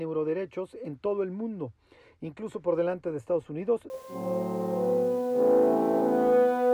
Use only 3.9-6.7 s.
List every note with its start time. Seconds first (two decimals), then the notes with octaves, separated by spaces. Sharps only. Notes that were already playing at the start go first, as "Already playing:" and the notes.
Already playing: C5
4.10 A2 F#3 A3 C4
4.72 B3 B4
5.33 C3 E3 A3 C#4
5.94 B3 B4